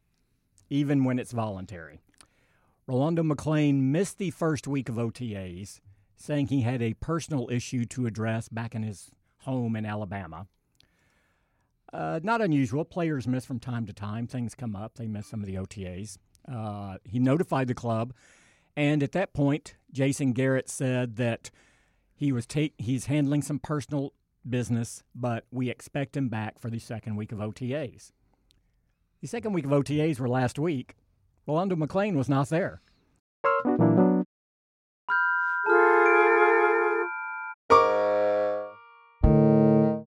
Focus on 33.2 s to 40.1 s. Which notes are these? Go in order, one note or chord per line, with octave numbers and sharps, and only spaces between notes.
A#4 C#5 C6 E6 F6
B3 D4 F#4
A#2 E3 F#3 A#3 D4 E4
F#3 B3 D4
B5 F6 G6
F4 G#4 A4 A5 F6
D7
G#2 A#4 C#6 D6
A2 D3 D#3